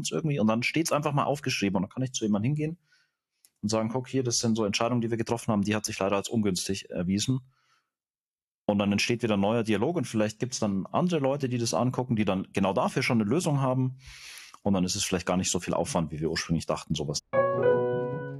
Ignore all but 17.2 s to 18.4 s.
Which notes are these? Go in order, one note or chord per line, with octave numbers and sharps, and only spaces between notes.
B2 C#5
B2
G#4
B4
B2
C#3
C#3